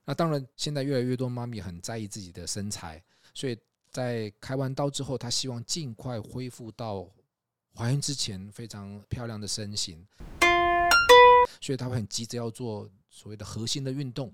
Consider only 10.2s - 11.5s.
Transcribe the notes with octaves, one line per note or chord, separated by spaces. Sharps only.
F4
F6
B4